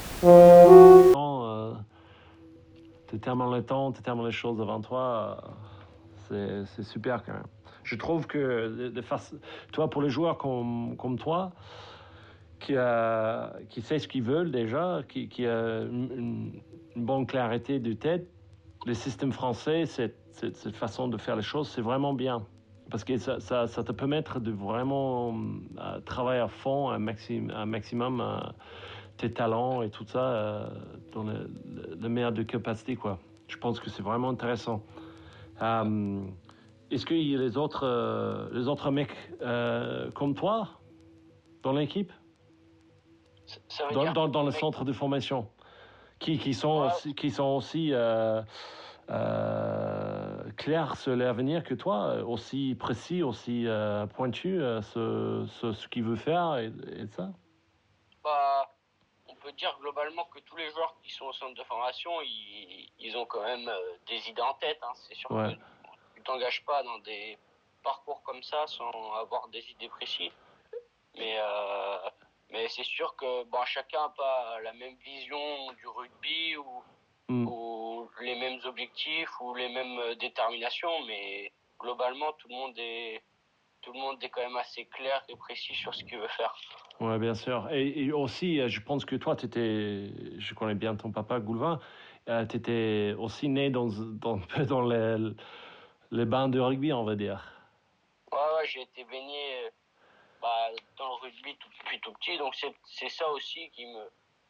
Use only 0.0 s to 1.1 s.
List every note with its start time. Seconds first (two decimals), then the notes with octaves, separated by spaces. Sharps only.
0.24 F3
0.68 F#4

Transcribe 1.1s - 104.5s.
ans, euh, tu termines le temps, tu termines les choses devant toi, c'est super quand même. Je trouve que de, face- toi, pour les joueurs comme, comme toi, qui, a, qui sait ce qu'ils veulent déjà, qui, qui a une, bonne clarté de tête, le système français, cette, cette façon de faire les choses, c'est vraiment bien. Parce que ça, ça, ça te permettre de vraiment euh, travailler à fond, un, maxi, un maximum, euh, tes talents et tout ça euh, dans le, le, le meilleur de capacité. Quoi. Je pense que c'est vraiment intéressant. Euh, Est-ce qu'il y a les autres, les autres mecs comme toi dans l'équipe? Dans, dire dans, dans le centre de formation qui, qui sont Ouais. aussi, qui sont aussi euh, euh, sur l'avenir que toi, aussi précis, aussi euh, pointu, euh, ce, ce, ce qu'il veut faire et, et ça. bah, on peut dire globalement que tous les joueurs qui sont au centre de formation, ils, ils ont quand même euh, des idées en tête. Hein. C'est sûr Ouais. que tu t'engages pas dans des parcours comme ça sans avoir des idées précises. Mais, euh, mais c'est sûr que bon, chacun n'a pas la même vision du rugby ou. Ou les mêmes objectifs ou les mêmes euh, déterminations. Mais globalement, tout le monde est tout le monde est quand même assez clair et précis sur ce qu'il veut faire. Ouais, bien sûr. Et, et aussi, euh, je pense que toi, tu étais, je connais bien ton papa, Goulevin, euh, tu étais aussi né dans, dans, les, les bains de rugby, on va dire. Ouais, ouais, j'ai été baigné euh, bah, dans le rugby tout, depuis tout petit, donc c'est ça aussi qui me